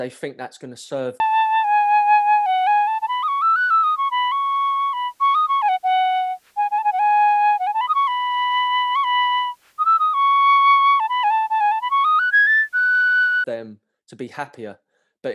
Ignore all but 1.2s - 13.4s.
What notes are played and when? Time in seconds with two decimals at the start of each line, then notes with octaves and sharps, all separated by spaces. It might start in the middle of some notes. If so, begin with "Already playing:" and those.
Already playing: A5
1.64 G#5
2.46 F#5
2.67 G#5
2.87 A5
3.02 A5
3.08 B5
3.23 D#6
3.28 C#6
3.42 E6
3.56 F#6
3.70 E6
3.83 D#6
3.98 C#6
4.11 B5
4.32 C#6
4.93 B5
5.20 C#6
5.35 D#6
5.48 C#6
5.62 G#5
5.69 F#5
5.83 F#5
6.57 G#5
6.71 G#5
6.78 A5
6.84 G#5
6.93 F#5
6.99 G#5
7.59 F#5
7.67 G#5
7.74 A5
7.81 B5
7.89 D#6
7.95 C#6
8.07 B5
8.96 C#6
9.04 B5
9.79 D#6
9.85 E6
9.99 D#6
10.14 C#6
11.00 A5
11.09 B5
11.24 G#5
11.30 A5
11.50 A5
11.60 G#5
11.71 A5
11.82 B5
11.91 C#6
12.04 D#6
12.19 F#6
12.32 G#6
12.47 A6
12.73 F#6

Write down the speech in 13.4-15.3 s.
them to be happier. But